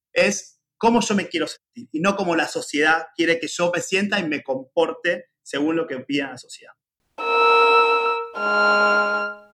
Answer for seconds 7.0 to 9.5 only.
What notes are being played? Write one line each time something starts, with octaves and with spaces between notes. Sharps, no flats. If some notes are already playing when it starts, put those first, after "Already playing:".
A#4 E6
G#3 F6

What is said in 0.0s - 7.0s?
es cómo yo me quiero sentir y no como la sociedad quiere que yo me sienta y me comporte según lo que pide la sociedad.